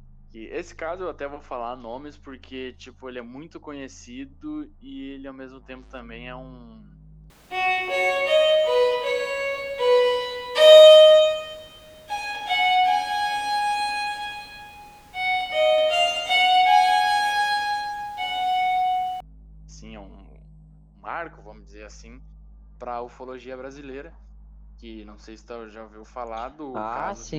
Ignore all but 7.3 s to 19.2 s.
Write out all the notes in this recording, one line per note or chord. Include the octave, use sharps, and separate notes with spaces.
F#4
C#5
D#5
B4
C#5
B4
D#5
G#5
F#5
G#5
F#5
D#5
F5
F#5
G#5
F#5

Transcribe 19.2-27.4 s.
Assim, é um marco, vamos dizer assim, para a ufologia brasileira. Que não sei se tu já ouviu falar do Ah, caso sim.